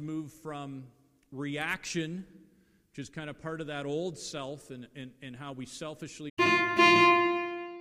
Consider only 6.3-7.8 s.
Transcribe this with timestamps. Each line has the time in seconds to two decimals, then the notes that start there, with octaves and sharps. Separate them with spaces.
6.39 F4
6.77 F4